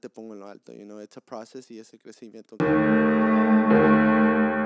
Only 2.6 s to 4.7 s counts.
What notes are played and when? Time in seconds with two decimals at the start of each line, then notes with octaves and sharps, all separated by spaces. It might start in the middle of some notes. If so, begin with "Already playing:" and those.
Already playing: D#2 D#3
2.73 A3
3.70 D#2 D#3 A3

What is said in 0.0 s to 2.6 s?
te pongo en lo alto, you know, it's a process y ese crecimiento